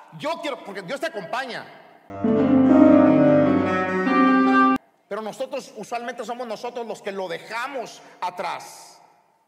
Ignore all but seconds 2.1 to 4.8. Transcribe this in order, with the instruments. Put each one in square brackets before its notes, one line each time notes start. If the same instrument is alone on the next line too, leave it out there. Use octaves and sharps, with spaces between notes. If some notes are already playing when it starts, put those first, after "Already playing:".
Already playing: [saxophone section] G2
[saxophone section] D3 [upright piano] A3
[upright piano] C4
[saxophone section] G2
G2
[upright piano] D#4
[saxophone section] F#3 [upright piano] D4
[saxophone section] D3
G2
F#3
F#3
F#3
[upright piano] C4 [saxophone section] G4
[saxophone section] G4
G4